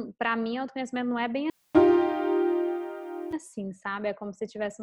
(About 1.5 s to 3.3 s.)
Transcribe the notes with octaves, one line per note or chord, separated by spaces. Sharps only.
D#4 F4 G4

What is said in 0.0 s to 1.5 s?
para mim, o autoconhecimento não é bem